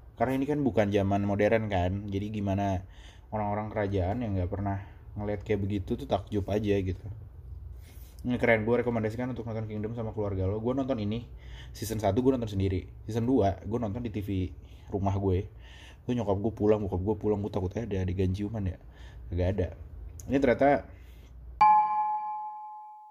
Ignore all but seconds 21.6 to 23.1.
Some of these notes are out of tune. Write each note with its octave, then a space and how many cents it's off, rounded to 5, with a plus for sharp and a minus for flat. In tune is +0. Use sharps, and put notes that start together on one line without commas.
G#5 +40 C6 +0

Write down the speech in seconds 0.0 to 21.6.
karena ini kan bukan zaman modern kan jadi gimana orang-orang kerajaan yang nggak pernah ngeliat kayak begitu tuh takjub aja gitu. Ini keren gue rekomendasikan untuk nonton Kingdom sama keluarga lo. Gue nonton ini season 1 gue nonton sendiri. Season 2 gue nonton di TV rumah gue. Tuh nyokap gue pulang bokap gue pulang gue takutnya ada adegan ciuman ya. Gak ada. Ini ternyata